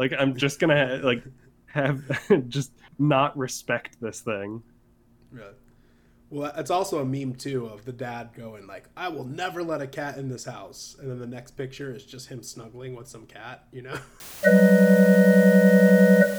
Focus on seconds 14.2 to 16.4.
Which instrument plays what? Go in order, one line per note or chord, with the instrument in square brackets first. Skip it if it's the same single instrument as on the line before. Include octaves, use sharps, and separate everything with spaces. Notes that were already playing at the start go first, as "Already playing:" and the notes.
[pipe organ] F#3 G3 B4 D#5